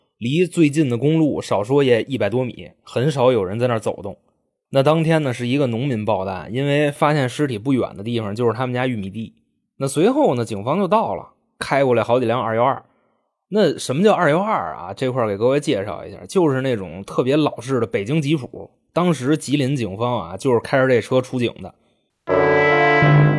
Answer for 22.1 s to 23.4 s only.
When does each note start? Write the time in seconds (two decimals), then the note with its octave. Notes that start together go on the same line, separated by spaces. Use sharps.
22.29 F#2 D3 E4
22.71 F4
23.02 G#1 D3